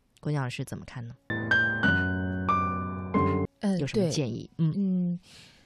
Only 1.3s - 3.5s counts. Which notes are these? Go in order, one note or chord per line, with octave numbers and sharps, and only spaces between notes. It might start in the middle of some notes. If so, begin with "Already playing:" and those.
Already playing: A2 E3 G3 A6
G6
F#2 F#3 F#6
D6
F#2 D3 G3 C6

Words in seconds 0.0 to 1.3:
郭靖老师怎么看呢？